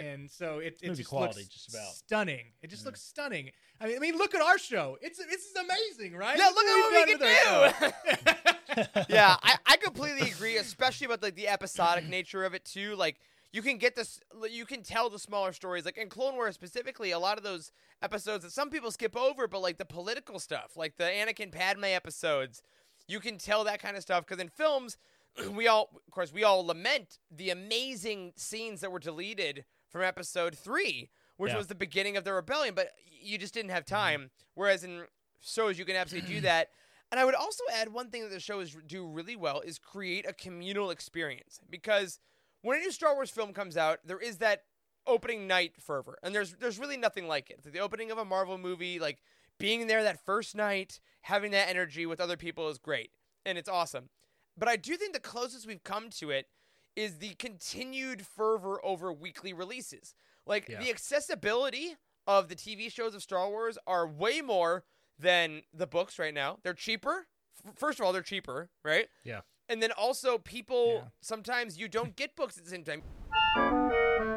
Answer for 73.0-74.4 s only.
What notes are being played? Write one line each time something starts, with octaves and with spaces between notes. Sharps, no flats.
A5 F6
F2 A#3 C#4 C#5 B5 D6
B3 D4
A#3 A#4 D#5 F#5
A3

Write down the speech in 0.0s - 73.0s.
And so it, it Movie just quality, looks just about. stunning. It just looks stunning. I mean, I mean, look at our show. It's it's amazing, right? Yeah, look at what we we've done with our show. can do. yeah, I, I completely agree, especially about like the episodic nature of it too. Like you can get this, you can tell the smaller stories. Like in Clone Wars specifically, a lot of those episodes that some people skip over, but like the political stuff, like the Anakin Padme episodes, you can tell that kind of stuff. Because in films, we all, of course, we all lament the amazing scenes that were deleted from Episode Three, which Yeah. was the beginning of the rebellion. But you just didn't have mm-hmm. time. Whereas in shows, you can absolutely do that. And I would also add one thing that the shows do really well is create a communal experience because when a new Star Wars film comes out, there is that opening night fervor, and there's there's really nothing like it. Like the opening of a Marvel movie, like being there that first night, having that energy with other people is great, and it's awesome. But I do think the closest we've come to it is the continued fervor over weekly releases. Like Yeah. the accessibility of the TV shows of Star Wars are way more than the books right now. They're cheaper. F- First of all, they're cheaper, right? Yeah. And then also, people Yeah. sometimes you don't get books at the same time.